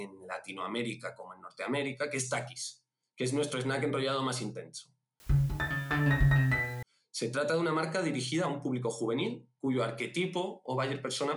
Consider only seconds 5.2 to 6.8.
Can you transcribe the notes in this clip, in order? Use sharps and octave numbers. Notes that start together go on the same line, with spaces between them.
C#3
D#3
A6
C#3
D3 A6
C#3 A#6
C#3
A#6
C3
B2 B6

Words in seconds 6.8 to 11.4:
Se trata de una marca dirigida a un público juvenil, cuyo arquetipo o buyer persona